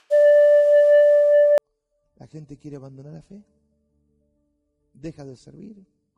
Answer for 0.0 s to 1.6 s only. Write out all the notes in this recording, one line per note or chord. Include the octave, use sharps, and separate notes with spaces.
D5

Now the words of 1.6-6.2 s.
la gente quiere abandonar la fe, deja de servir,